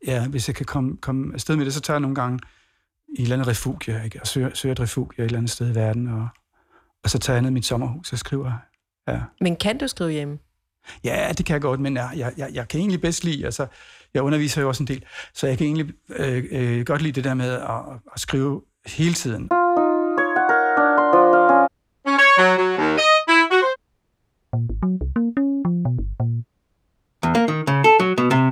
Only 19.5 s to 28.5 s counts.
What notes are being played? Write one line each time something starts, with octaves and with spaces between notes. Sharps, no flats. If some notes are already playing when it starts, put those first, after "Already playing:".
F4
D#4
C#5
F#5
A#4
D4
C6
F3
F5
C#4
C#4
C#5
F#3
F#3
D#2
D#5
E4
F#4
C5
A#2
G#1
F#3
C2
A#3
C#4
F3
B2
G1
A#2
E2
A#3
D#3
C#3
A4
F#3
B2
C3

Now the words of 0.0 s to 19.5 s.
ja, hvis jeg kan komme, komme afsted med det, så tager jeg nogle gange i et eller andet refugie, ikke? og søger, søger et refugie et eller andet sted i verden, og, og så tager jeg ned mit sommerhus og skriver. Ja. Men kan du skrive hjemme? Ja, det kan jeg godt, men jeg, jeg, jeg, jeg kan egentlig bedst lide, altså, jeg underviser jo også en del, så jeg kan egentlig øh, øh, godt lide det der med at, at skrive hele tiden,